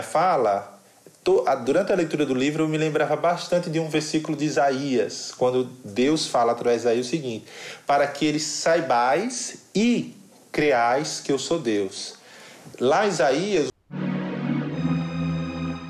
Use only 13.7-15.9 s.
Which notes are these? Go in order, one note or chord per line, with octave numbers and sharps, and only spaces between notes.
D3 F#3 A#3 B3 C#4 D#4
E2 E3 C4 D#6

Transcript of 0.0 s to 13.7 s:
fala, durante a leitura do livro, eu me lembrava bastante de um versículo de Isaías, quando Deus fala através de Isaías o seguinte: Para que eles saibais e creais que eu sou Deus. Lá em Isaías,